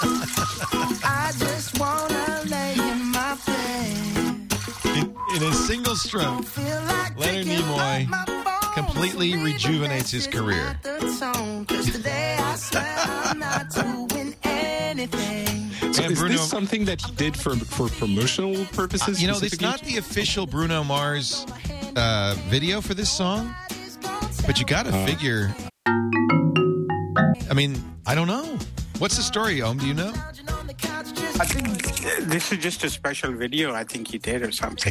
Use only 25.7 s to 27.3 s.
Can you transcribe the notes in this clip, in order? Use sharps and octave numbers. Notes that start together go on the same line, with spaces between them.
G#2 A#3 F4 A#5 F6 G6
B3 E4
D#3 E3 C#4
F#4
G2
D#3 F#3 G3 A3 A#3